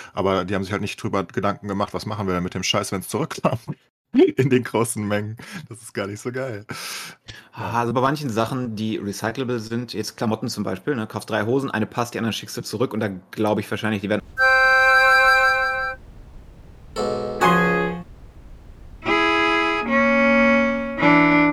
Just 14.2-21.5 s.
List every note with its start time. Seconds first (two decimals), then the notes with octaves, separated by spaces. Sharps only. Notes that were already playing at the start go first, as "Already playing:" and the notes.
14.39 C5 G5 E6 G6
16.96 B1 G#2 A4
17.41 C#2 F3 F#4 G#4 G#5 A5 C6 C#6
19.05 E4 G#4
19.85 A#3 C#4
20.98 E3 D4